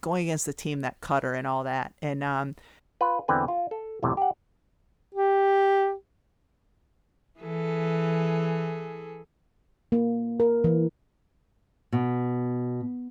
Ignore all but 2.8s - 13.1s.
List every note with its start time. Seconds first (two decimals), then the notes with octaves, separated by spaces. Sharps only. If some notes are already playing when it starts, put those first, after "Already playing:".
3.01 F4 B4
3.28 E2 D3 C4 B4 G5 G#5
3.48 F4
3.71 A4
4.02 B1 E2 A2 C3
4.17 G4 F#5
5.15 G4
7.39 E3 G#4 A4
9.92 A#3
10.40 A#4
10.64 E3
11.92 B2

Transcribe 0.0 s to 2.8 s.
going against the team that cut her and all that. And um,